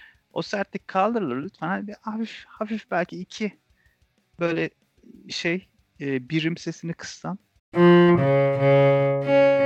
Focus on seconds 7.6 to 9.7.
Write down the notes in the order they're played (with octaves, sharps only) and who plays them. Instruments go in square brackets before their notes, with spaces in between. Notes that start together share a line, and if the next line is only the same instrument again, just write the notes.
[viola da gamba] F3
C#3
C#3
C#4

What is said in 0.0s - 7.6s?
o sertlik kaldırılır lütfen. Hani bir hafif hafif belki iki böyle şey e, birim sesini kıssan